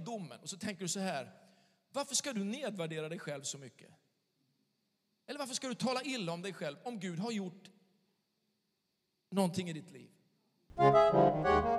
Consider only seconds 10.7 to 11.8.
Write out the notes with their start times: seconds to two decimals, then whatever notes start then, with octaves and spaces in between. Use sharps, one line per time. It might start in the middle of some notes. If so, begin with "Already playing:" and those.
10.79 C#3 G#3 F4 F5
10.94 G#4 E5
11.11 D3 E3 F3 G3
11.29 D#3
11.44 D#2 G#3 G4 C#5 F#5
11.62 A#3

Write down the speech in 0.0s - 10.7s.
domen och så tänker du så här, varför ska du nedvärdera dig själv så mycket? Eller varför ska du tala illa om dig själv om Gud har gjort någonting i ditt liv?